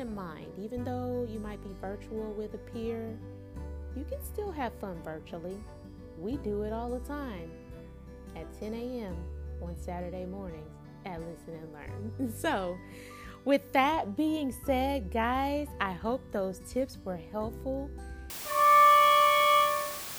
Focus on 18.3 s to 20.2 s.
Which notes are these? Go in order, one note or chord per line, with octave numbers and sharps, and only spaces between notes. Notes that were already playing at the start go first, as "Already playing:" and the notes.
D5 C#6